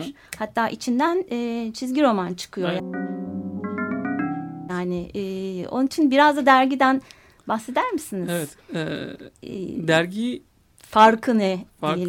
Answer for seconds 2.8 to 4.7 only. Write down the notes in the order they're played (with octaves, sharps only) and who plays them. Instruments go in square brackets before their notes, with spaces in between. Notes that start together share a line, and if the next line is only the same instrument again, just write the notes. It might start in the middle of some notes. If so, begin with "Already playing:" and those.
Already playing: [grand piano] F#3 C4
[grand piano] G3 [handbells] C#4
[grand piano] G2
G#3
[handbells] A#3
B3
[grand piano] C3 [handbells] C4
[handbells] C#4
[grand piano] E3 [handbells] D4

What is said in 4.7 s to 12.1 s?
yani. E, onun için biraz da dergiden bahseder misiniz? Evet. e, E, dergi farkı ne diyelim?